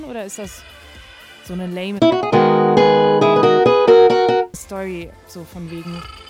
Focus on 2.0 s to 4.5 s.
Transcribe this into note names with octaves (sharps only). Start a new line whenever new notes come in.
E4
F#4
G#4
D#3 G#3 B3 F#4 A#4
G#4 B4
E4 G#4
B4
F#4 A#4
G#4 B4
F#4 A#4
F#4 A#4
F#4